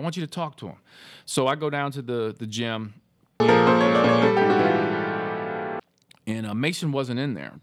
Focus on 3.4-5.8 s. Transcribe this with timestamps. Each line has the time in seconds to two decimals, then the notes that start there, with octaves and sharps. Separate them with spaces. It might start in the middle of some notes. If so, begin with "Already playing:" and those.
Already playing: A#2 G#3 G#4 A4
3.48 F3 A#4
3.67 A#2 C5
3.81 G#3 C#5
3.95 D5
4.04 A#2 C#5
4.22 G3 A4
4.37 G#2 G4
4.50 F#4
4.59 E3
4.64 F4